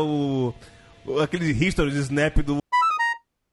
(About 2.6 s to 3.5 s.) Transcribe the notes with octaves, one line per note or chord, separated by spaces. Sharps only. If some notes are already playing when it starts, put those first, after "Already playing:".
B5
E6
D#6
A#5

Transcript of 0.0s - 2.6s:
o. o- Aquele history de snap do